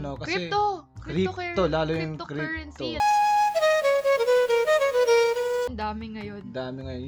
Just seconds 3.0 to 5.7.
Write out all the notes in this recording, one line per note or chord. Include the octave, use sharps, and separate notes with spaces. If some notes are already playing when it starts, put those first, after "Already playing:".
Already playing: G#5
E5
D#5
C#5
C#5
A#4
B4
A#4
D#5
C#5
B4
A#4
B4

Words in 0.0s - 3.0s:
ano kasi crypto! crypto, lalo yung cryptocurrency, crypto.